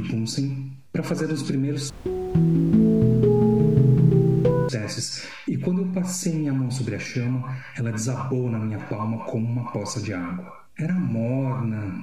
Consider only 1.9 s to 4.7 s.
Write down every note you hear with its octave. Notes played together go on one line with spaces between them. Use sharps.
F#4
E3
C#4
A3
B2
G#4
A3
D#3
C3
E3
G4
B4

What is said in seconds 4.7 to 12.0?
testes, e quando eu passei minha mão sobre a chama, ela desabou na minha palma como uma poça de água. Era morna,